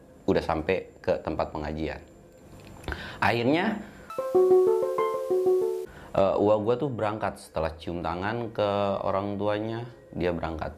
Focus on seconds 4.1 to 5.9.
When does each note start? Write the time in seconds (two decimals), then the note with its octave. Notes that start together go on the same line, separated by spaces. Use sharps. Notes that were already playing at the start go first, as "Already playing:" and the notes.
Already playing: E6
4.18 C5
4.35 F#4
4.51 F#4
4.67 A4
4.82 C5
4.98 A4 C6
5.14 C5
5.30 F#4
5.46 F#4
5.61 A4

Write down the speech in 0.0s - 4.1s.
udah sampai ke tempat pengajian. Akhirnya